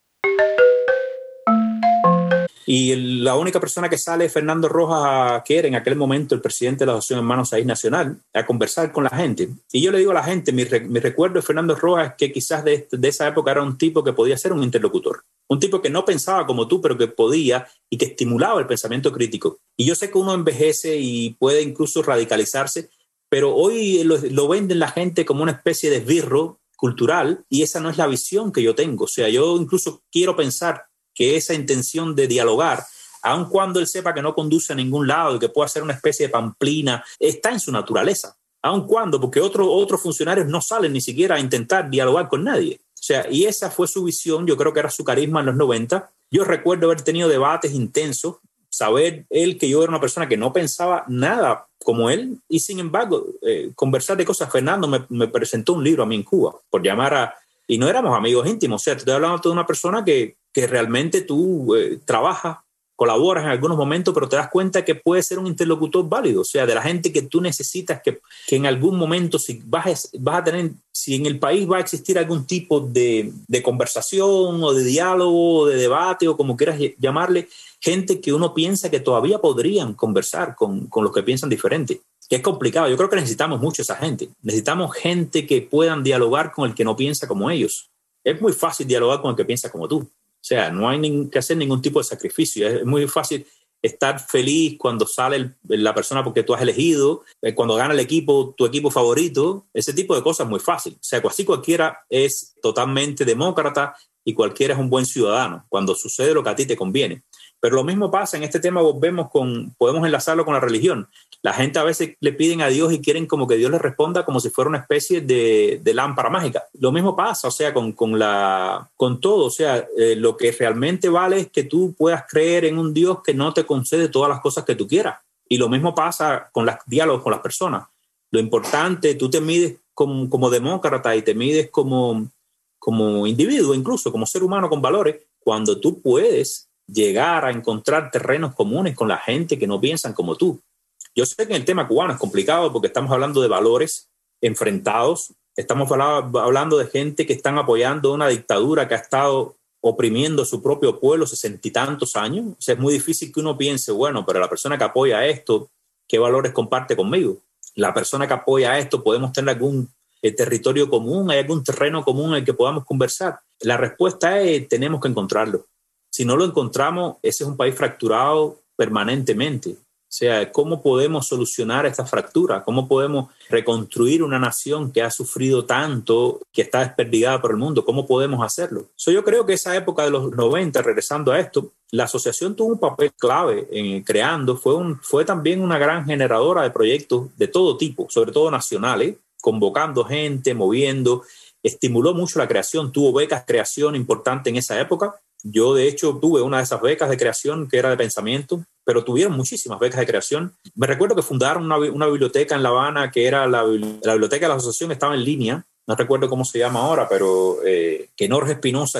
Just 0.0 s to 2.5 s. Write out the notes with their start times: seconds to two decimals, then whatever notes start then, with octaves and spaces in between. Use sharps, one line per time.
0.24 G4
0.39 D#5
0.58 B4
0.88 C5
1.47 A3
1.83 F5
2.04 F3
2.31 C5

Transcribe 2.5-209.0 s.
y la única persona que sale es Fernando Rojas, que era en aquel momento el presidente de la Asociación Hermanos País Nacional, a conversar con la gente. Y yo le digo a la gente, mi, recuerdo de Fernando Rojas que quizás de, de, esa época era un tipo que podía ser un interlocutor, un tipo que no pensaba como tú, pero que podía y que estimulaba el pensamiento crítico. Y yo sé que uno envejece y puede incluso radicalizarse, pero hoy lo, venden la gente como una especie de esbirro cultural y esa no es la visión que yo tengo. O sea, yo incluso quiero pensar que esa intención de dialogar, aun cuando él sepa que no conduce a ningún lado y que pueda ser una especie de pamplina, está en su naturaleza. Aun cuando, porque otros otros funcionarios no salen ni siquiera a intentar dialogar con nadie. O sea, y esa fue su visión, yo creo que era su carisma en los 90. Yo recuerdo haber tenido debates intensos, saber él que yo era una persona que no pensaba nada como él y sin embargo eh, conversar de cosas. Fernando me, presentó un libro a mí en Cuba por llamar a... Y no éramos amigos íntimos, o sea, te estoy hablando de una persona que, que realmente tú eh, trabajas, colaboras en algunos momentos, pero te das cuenta que puede ser un interlocutor válido, o sea, de la gente que tú necesitas que, que en algún momento, si vas, vas a tener, si en el país va a existir algún tipo de, de conversación o de diálogo o de debate o como quieras llamarle, gente que uno piensa que todavía podrían conversar con, con los que piensan diferente. Que es complicado. Yo creo que necesitamos mucho esa gente. Necesitamos gente que puedan dialogar con el que no piensa como ellos. Es muy fácil dialogar con el que piensa como tú. O sea, no hay que hacer ningún tipo de sacrificio. Es muy fácil estar feliz cuando sale la persona porque tú has elegido, eh, cuando gana el equipo, tu equipo favorito, ese tipo de cosas es muy fácil. O sea, así cualquiera es totalmente demócrata y cualquiera es un buen ciudadano cuando sucede lo que a ti te conviene. Pero lo mismo pasa en este tema, vemos con, podemos enlazarlo con la religión. La gente a veces le piden a Dios y quieren como que Dios les responda como si fuera una especie de, de lámpara mágica. Lo mismo pasa, o sea, con, con, la, con todo. O sea, eh, lo que realmente vale es que tú puedas creer en un Dios que no te concede todas las cosas que tú quieras. Y lo mismo pasa con los diálogos con las personas. Lo importante, tú te mides como, como demócrata y te mides como, como individuo, incluso como ser humano con valores, cuando tú puedes llegar a encontrar terrenos comunes con la gente que no piensan como tú. Yo sé que el tema cubano es complicado porque estamos hablando de valores enfrentados, estamos hablando de gente que están apoyando una dictadura que ha estado oprimiendo a su propio pueblo sesenta y tantos años. O sea, es muy difícil que uno piense, bueno, pero la persona que apoya esto, ¿qué valores comparte conmigo? La persona que apoya esto, ¿podemos tener algún eh, territorio común? ¿Hay algún terreno común en el que podamos conversar? La respuesta es, tenemos que encontrarlo. Si no lo encontramos, ese es un país fracturado permanentemente. O sea, ¿cómo podemos solucionar esta fractura? ¿Cómo podemos reconstruir una nación que ha sufrido tanto, que está desperdigada por el mundo? ¿Cómo podemos hacerlo? yo creo que esa época de los 90, regresando a esto, la asociación tuvo un papel clave en creando, fue, un, fue también una gran generadora de proyectos de todo tipo, sobre todo nacionales, convocando gente, moviendo, estimuló mucho la creación, tuvo becas creación importante en esa época. Yo, de hecho, tuve una de esas becas de creación que era de pensamiento, pero tuvieron muchísimas becas de creación. Me recuerdo que fundaron una, biblioteca en La Habana que era la, biblioteca de la asociación, estaba en línea, no recuerdo cómo se llama ahora, pero eh, que Norge Espinosa